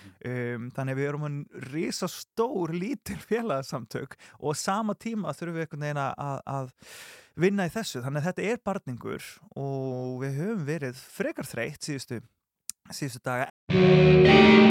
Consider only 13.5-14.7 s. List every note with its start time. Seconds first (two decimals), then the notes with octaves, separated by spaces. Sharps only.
13.70 D#2 F#3
14.26 G3 A3 D#4 G4 D#5 G5